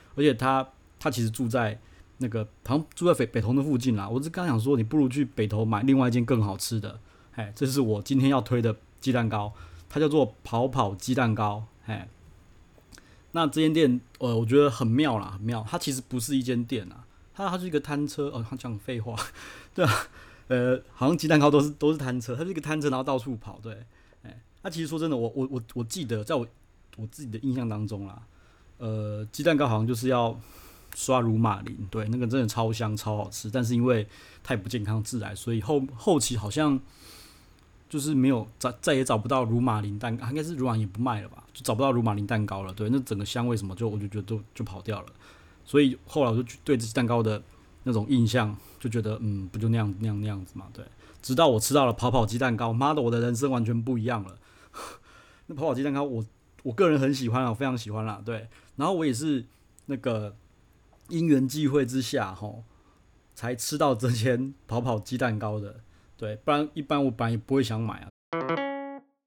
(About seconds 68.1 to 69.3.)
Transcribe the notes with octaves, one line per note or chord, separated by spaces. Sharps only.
E3
C3
E3
C#4